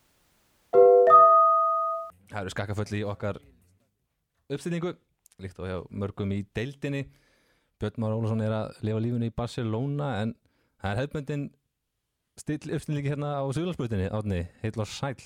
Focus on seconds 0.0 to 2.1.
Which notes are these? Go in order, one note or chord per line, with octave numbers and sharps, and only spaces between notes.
G4 B4 F5
E5 D#6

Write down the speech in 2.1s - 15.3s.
Það eru skakkaföll í okkar uppstillingu, líkt og hjá mörgum í deildinni. Björn Már Ólafsson er að lifa lífinu í Barcelona en það er hefðbundin still uppstillingi hérna á Suðlandsbrutinni, átni, heil og sæl.